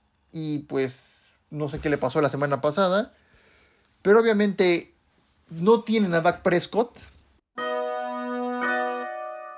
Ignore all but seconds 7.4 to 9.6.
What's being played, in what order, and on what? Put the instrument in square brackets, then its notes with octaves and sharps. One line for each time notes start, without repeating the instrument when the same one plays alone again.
[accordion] B3 [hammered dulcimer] D#5
[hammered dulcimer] D5 D#5 F#5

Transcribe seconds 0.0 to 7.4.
y pues no sé qué le pasó la semana pasada, pero obviamente no tienen a Dak Prescott.